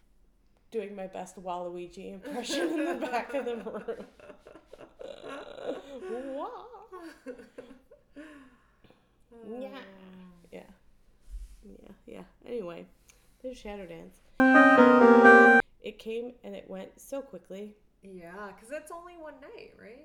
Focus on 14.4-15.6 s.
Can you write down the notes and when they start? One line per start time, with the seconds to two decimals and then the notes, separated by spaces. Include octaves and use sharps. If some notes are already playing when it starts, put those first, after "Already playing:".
Already playing: C4 G5
14.54 C#4 D#5
14.77 B3 A#4
15.01 A#3 G4
15.24 A#3 G5